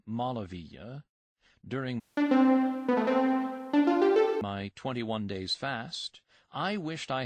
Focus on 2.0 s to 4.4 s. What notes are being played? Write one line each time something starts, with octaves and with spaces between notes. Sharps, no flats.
D4
C4
B3
A3
C4
D4
F4
G4
A4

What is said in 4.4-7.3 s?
my twenty-one days' fast, I wished I